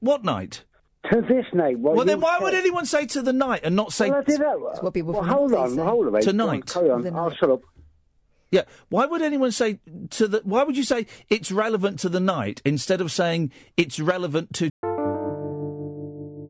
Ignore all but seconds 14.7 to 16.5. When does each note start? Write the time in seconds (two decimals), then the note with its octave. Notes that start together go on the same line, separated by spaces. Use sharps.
14.83 G2 F4 A4
14.98 D4
15.06 G2
15.14 D#4
15.30 D3
15.52 D3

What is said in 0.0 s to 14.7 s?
What night? To this night. What well, then why said. would anyone say to the night and not say Well, I did uh, that. what people well, hold the on, North say. hold on, mate. Tonight. Go carry on. I'll shut up. Yeah. Why would anyone say to the? Why would you say it's relevant to the night instead of saying it's relevant to